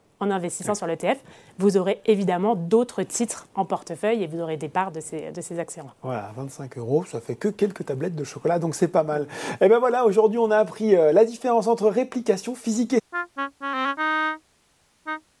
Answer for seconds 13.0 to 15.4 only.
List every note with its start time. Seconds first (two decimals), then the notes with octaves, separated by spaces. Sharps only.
13.14 F4
13.37 C#4
13.62 C#4
13.74 C4
13.86 C#4
13.98 D#4
15.07 D#4